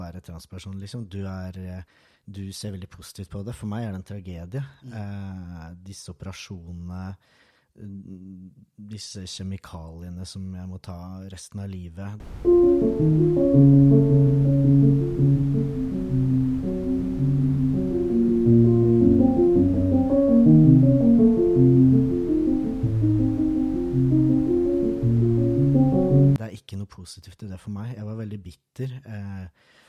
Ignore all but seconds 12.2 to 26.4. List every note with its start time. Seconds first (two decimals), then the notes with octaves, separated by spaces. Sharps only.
12.45 F4
12.63 C#4
12.81 A3
12.99 D#3
13.17 F4
13.36 C#4
13.53 C#3
13.73 C#4
13.91 A3
14.09 C#3
14.26 C#3
14.45 C#4
14.64 C#3
14.82 A3
14.99 F3
15.18 C#3
15.36 C#3
15.54 A3
15.72 F2
15.91 F#3
16.09 C3
16.27 F2
16.45 F2
16.63 F#3
16.82 F2
17.00 F#3
17.18 C#3
17.37 F2
17.54 F2
17.73 F#3
17.90 F4
18.09 A#3
18.28 F3
18.46 A#2
18.64 F4
18.82 A#3
19.01 F#2
19.19 C4
19.36 F3
19.55 F#2
19.74 F#2
19.91 C4
20.10 C#4
20.28 A#3
20.45 D#3
20.64 C3
20.83 C#4
21.00 A#3
21.18 A3
21.36 F3
21.55 C3
21.73 F2
21.92 A3
22.09 F3
22.28 D#4
22.46 C4
22.64 A3
22.83 A2
23.01 D#4
23.19 C4
23.37 D#4
23.55 C4
23.73 F3
23.92 C3
24.11 D#4
24.29 C4
24.47 F4
24.65 C#4
24.82 A3
25.02 A#2
25.19 F4
25.37 C#4
25.56 C#3
25.74 C4
25.92 F#3
26.10 C#3